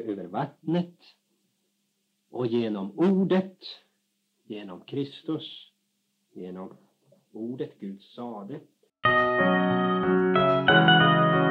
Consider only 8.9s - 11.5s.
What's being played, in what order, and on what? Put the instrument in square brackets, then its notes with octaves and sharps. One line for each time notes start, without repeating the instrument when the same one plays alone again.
[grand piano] B2 [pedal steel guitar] D#5
[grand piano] F#3 C#4 F#4
B2
F#3 C#4 F#4
[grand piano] C#3 [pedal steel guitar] E5
[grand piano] E3 G#3 C#4 F#4 [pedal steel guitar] F#5
[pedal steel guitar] F#5
[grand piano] C#3 [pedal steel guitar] D#5
[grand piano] C#4 F#4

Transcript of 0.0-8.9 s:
över vattnet och genom ordet, genom Kristus, genom ordet Gud sade,